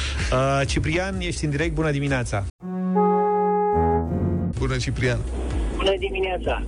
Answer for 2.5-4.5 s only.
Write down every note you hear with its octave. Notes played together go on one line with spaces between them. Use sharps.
F#3
G#4
E2
F#1 D2 F3